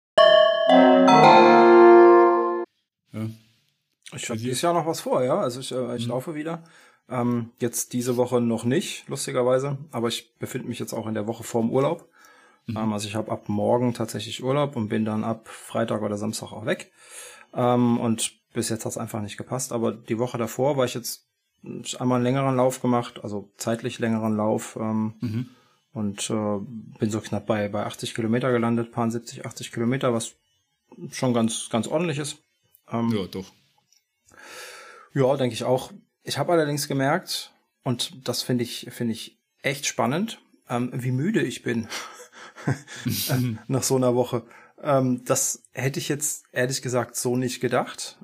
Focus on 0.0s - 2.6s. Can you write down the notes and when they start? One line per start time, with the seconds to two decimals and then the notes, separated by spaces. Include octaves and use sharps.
0.18 D#5 E5 C#6
0.69 F#3 C4 D#5 F#5
1.08 D#3 A3 F#5 A#5 E6
1.23 A#3 F4 C5 G5 A5